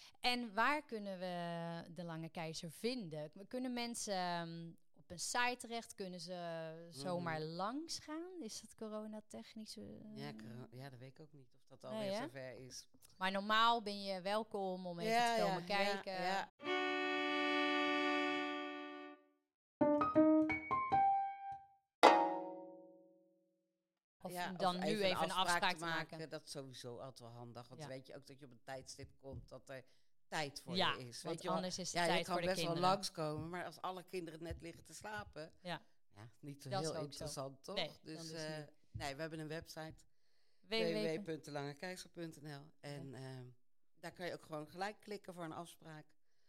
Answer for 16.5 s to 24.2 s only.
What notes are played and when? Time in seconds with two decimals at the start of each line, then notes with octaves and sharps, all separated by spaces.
16.62 D4 F#4
19.81 D4
20.01 D#6
20.15 D#4
20.50 C#7
20.71 C6
20.92 G5
22.03 E3 F#3 D#4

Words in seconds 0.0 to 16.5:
En waar kunnen we de Lange Keizer vinden? Kunnen mensen ehm, op een site terecht? Kunnen ze zomaar Mhm. langs gaan? Is dat coronatechnisch? eh? Ja, ja, dat weet ik ook niet of dat alweer zover is. Maar normaal ben je welkom om even te komen kijken.